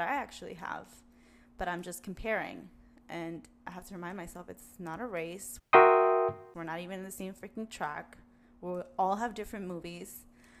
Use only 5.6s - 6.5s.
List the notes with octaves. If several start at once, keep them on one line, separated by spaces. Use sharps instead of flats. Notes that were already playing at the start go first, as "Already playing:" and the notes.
F#4 A#4 E5 G5 C6 D#6